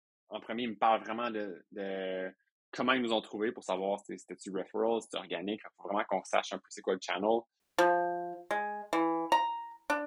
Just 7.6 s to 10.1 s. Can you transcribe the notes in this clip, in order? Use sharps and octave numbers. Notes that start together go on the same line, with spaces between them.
F3
G#3
E3
A#5
D4